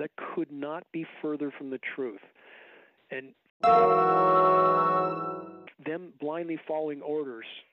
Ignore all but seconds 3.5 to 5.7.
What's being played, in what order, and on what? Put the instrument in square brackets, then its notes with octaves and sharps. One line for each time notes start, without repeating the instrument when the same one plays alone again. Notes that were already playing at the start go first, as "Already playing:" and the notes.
[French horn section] G#2 E3 F#3 [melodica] F#4 [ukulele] A#4 F5 [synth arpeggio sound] E6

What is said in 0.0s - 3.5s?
That could not be further from the truth. And